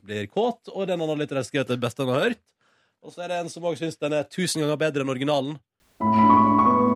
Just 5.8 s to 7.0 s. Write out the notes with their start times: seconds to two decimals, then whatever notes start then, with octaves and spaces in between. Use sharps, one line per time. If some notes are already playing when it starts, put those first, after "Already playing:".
6.00 A2 B5
6.18 D4 B5
6.29 C#6
6.44 D4
6.59 C#6
6.66 B3